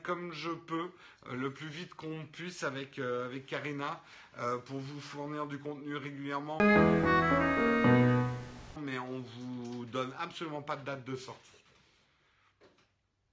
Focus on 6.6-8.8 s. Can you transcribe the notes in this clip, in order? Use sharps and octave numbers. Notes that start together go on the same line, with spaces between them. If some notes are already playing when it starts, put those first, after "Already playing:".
Already playing: G#3 G#4
E2
E2 F#4
E4
C#4
D#4
A#3
B2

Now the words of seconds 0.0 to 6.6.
comme je peux, euh, le plus vite qu'on puisse avec, euh, Karina, euh, pour vous fournir du contenu régulièrement,